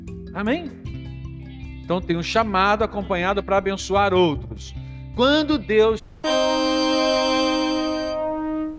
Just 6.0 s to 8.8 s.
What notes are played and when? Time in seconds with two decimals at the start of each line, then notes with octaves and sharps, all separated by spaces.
6.24 C4 D#4 G6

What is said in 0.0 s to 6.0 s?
Amém? Então tem um chamado acompanhado para abençoar outros. Quando Deus